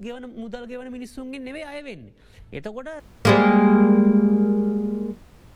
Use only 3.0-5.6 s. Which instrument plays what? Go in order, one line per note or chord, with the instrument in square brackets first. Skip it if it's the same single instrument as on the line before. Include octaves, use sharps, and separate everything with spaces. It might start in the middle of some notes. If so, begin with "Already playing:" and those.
[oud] G3 G#3 A#3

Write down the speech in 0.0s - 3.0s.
ගෙවන මුදල් ගෙවන මිනිස්සුන්ගේ නෙවේ අයවෙන්න. එතකොට